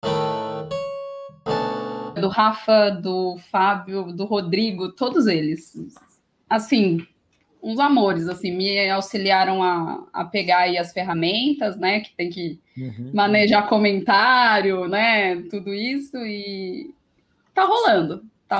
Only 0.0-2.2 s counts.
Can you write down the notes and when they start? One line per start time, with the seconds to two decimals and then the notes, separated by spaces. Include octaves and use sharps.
0.03 A2 D#3 A3 B4 G5
0.71 C#5
1.46 D2 B2 C#4 A5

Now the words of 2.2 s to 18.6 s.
do Rafa, do Fábio, do Rodrigo, todos eles. Assim, uns amores, assim, me auxiliaram a, a pegar aí as ferramentas, né, que tem que Uhum. manejar comentário, né, tudo isso, e tá rolando, tá